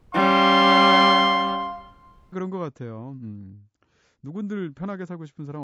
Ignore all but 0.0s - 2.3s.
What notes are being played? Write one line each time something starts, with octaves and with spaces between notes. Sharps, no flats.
G3 C#4 F5 C6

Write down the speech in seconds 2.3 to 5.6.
그런 것 같아요. 음. 누군들 편하게 살고 싶은 사람